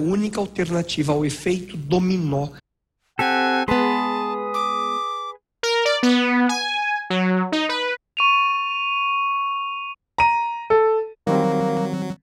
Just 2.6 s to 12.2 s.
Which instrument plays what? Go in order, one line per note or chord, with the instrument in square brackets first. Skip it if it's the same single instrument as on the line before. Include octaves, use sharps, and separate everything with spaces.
[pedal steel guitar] C4 G4 A4 [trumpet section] F#5 [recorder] G#5
[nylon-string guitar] G#3 B3 [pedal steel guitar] G#4 B4 C6 [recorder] A5 [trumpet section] D#6
[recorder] D6
[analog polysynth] A#4
D5
B3
G#5
F#3
D#4
B4
[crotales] C#6 D#7 F7
[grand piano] A#5 D#7
A4
[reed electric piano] D#3 G3 C4 [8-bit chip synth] F#3 [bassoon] A#3